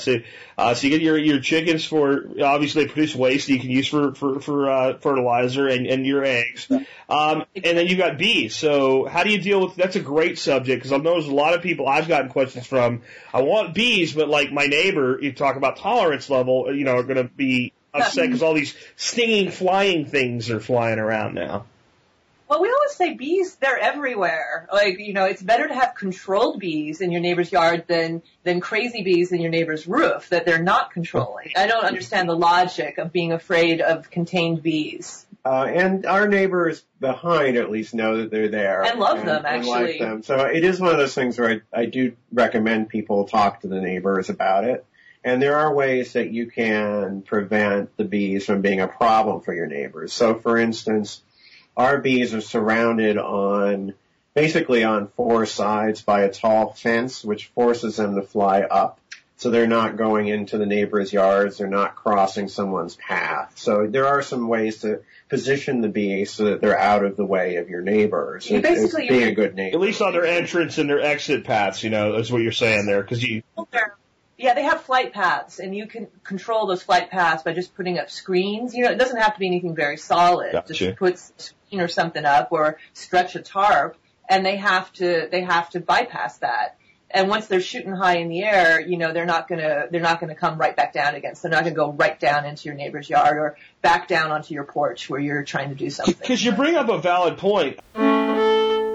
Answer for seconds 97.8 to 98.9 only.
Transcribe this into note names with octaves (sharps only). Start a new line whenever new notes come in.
A3 C#4
A4